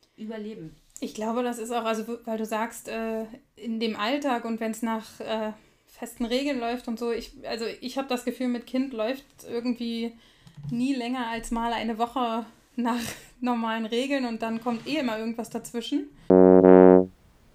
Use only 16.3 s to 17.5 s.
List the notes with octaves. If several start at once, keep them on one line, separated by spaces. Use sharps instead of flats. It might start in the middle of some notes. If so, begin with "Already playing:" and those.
Already playing: F#2
F#2